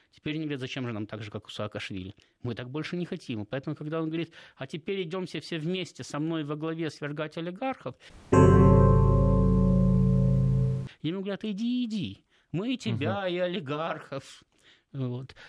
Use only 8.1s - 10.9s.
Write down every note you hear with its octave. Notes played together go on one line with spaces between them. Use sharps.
G1 C3 F#3 A4 C5 C#5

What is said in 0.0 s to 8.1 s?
Теперь они говорят, зачем же нам так же, как у Саакашвили? Мы так больше не хотим. Поэтому, когда он говорит, а теперь идемте все вместе со мной во главе свергать олигархов,